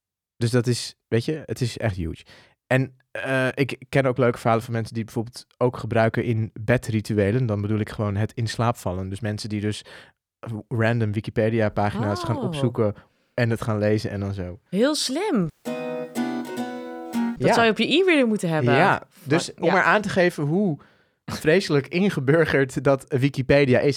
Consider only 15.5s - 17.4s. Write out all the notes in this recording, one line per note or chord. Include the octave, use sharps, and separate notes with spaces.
D#3 E3 B3 C4 D#4 D#5
C#3 B3 D4 E4 G4 C#5
D#4 F#4 C5
B3 E4 C#5 E5 F#5
F#3 A#3 D#4 F#4 G#4